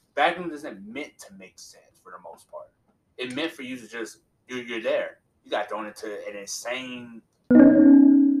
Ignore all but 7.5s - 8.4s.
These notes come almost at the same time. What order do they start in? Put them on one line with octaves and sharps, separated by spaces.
B3 D#4 C#4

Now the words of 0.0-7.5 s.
backroom isn't meant to make sense for the most part. It meant for you to just you're, you're there. You got thrown into an insane